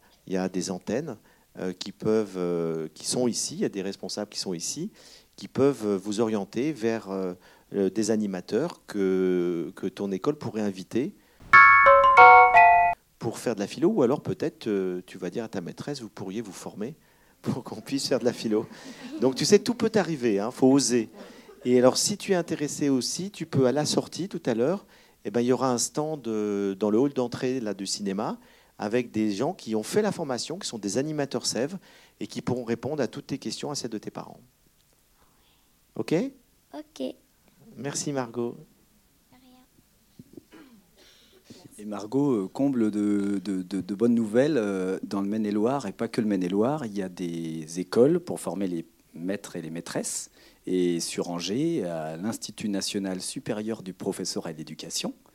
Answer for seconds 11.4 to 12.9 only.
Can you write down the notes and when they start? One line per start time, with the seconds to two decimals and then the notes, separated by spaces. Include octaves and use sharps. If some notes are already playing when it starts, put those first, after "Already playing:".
11.53 C#6 E6 F6 G#6 A6 C#7
11.86 C#5 C6 E6
12.04 C6
12.17 B4 F#5 A#5 C#6 F6 C#7
12.54 F5 A5 B6 D#7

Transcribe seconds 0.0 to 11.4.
y a des antennes qui, peuvent, qui sont ici, il y a des responsables qui sont ici, qui peuvent vous orienter vers des animateurs que, que ton école pourrait inviter